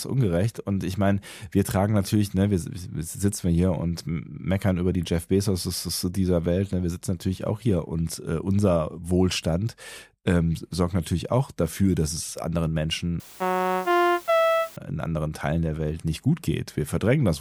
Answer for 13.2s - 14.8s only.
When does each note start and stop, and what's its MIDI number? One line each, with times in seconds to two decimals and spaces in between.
13.40 13.81 54
13.86 14.15 65
14.28 14.63 76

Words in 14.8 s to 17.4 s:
in anderen Teilen der Welt nicht gut geht. Wir verdrängen das